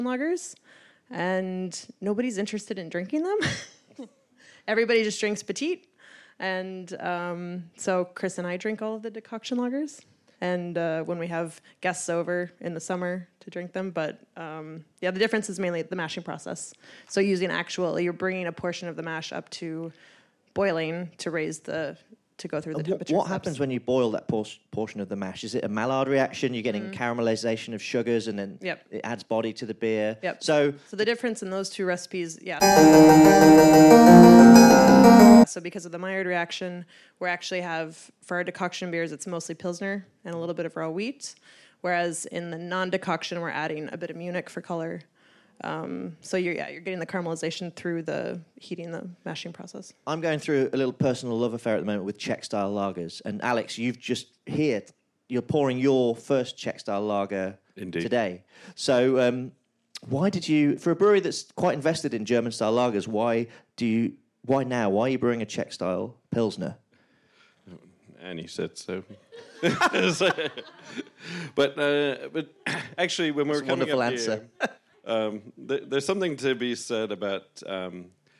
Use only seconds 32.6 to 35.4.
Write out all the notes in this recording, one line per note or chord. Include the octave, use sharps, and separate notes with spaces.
G3 G#5
D#3
D#3
D#3
G3
D#3
D#3
D#3
A#3
F3
A#3
C3
C3 G#5
C2
C2
A#3
G#3